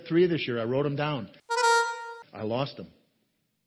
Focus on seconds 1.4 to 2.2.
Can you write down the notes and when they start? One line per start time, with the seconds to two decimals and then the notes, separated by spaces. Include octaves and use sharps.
1.50 A#4
1.56 B4
1.63 A#4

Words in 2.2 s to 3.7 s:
I lost them.